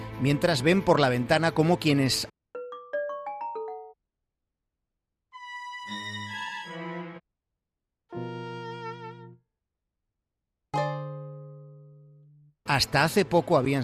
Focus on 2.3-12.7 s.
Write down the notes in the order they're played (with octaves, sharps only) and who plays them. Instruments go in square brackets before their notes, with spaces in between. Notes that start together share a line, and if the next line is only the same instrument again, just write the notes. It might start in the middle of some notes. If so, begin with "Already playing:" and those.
[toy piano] B4
D6
D5
C#6
G#5
A#5
A4
F#5
[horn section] B5
[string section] G#2 A#6
A5 A#5 G#6
E3 F3
[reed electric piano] B2 F3 F4 [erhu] A#4
[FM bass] D3 [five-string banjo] G#4 C5 D5